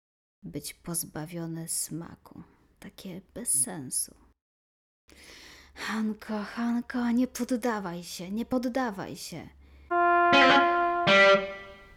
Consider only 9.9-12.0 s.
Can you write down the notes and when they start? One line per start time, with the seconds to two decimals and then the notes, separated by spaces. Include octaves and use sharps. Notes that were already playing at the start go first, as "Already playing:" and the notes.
Already playing: F4
10.33 C#4
10.41 C4
10.50 C#4
11.07 G3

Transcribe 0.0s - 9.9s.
być pozbawione smaku, takie bez sensu. Hanko, Hanko, nie poddawaj się, nie poddawaj się,